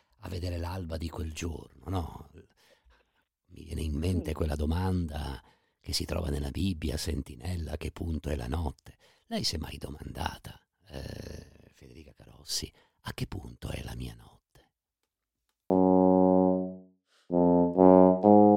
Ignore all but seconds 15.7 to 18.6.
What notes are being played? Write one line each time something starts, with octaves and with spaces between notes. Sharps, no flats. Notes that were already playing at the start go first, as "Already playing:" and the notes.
Already playing: F#2
F2
F#2
G#2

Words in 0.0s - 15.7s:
a vedere l'alba di quel giorno, no? Mi viene in mente Sì. quella domanda che si trova nella Bibbia, sentinella, a che punto è la notte? Lei si è mai domandata, eh, Federica Carossi, a che punto è la mia notte?